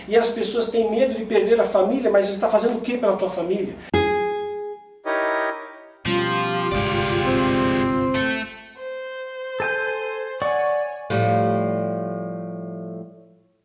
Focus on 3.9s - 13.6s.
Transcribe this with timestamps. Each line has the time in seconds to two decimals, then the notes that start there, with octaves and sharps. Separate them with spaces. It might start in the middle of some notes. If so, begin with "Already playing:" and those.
3.94 G#4
5.06 D#4 E4 G4 A#4 C#5 D#5
6.06 B2 F3 G3 C#4 F4 G4
6.72 G1 C2 G#2 G#3 D5
7.24 C4
8.15 A3 A4
8.77 C5
9.60 A4 G#5 G6
10.42 C#5 D5 F#5 G#5 C#6
11.10 A2 F3 G3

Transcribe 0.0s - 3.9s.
E as pessoas têm medo de perder a família, mas você está fazendo o que pela tua família?